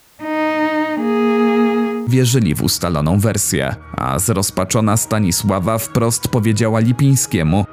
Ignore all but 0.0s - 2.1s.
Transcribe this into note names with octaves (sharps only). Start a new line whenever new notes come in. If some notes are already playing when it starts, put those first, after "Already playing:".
D#4
A#3 G#4